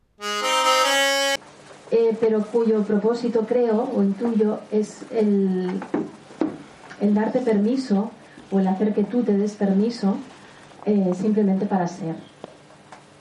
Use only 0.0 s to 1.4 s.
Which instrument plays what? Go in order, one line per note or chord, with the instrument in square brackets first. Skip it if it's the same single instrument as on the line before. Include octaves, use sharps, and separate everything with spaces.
[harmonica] G#3
C4 D#4
C4 D#4
C#4